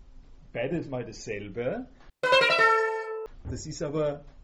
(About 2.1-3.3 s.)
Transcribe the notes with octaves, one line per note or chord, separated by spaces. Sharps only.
B4
C5
A#4
E5
A4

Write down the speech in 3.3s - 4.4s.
Das ist aber